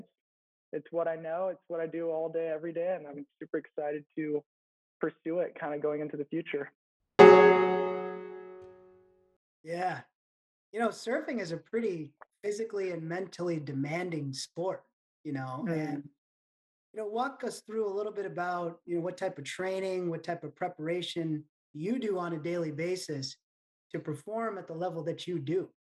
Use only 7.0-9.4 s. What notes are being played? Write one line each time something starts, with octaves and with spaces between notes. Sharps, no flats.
F#3 G#4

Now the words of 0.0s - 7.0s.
It's, it's what i know it's what i do all day every day and i'm super excited to pursue it kind of going into the future.